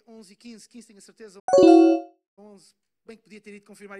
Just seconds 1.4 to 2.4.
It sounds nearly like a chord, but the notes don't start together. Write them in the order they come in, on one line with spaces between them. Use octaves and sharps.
F#5 C#5 F#4 E4 F5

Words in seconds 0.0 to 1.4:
é 11 e 15, 15 tenho a certeza,